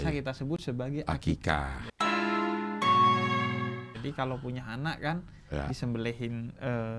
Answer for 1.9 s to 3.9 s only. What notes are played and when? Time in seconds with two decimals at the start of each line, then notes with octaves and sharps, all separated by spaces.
2.00 G#3 D4 E4 F4 E6
2.82 G#2 B2 F#3 C#5 C#6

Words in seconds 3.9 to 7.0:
Jadi kalau punya anak kan Ya. disembelihin eh,